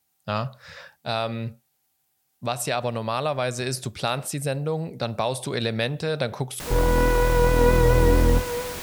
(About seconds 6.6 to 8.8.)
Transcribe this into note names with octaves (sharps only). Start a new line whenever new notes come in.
E1 B4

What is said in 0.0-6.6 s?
Ja? Ähm, was ja aber normalerweise ist, du planst die Sendung, dann baust du Elemente, dann guckst